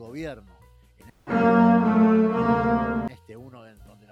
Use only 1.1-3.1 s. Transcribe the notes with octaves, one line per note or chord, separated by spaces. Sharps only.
F#2 A#3
A3
D2 C3 A#3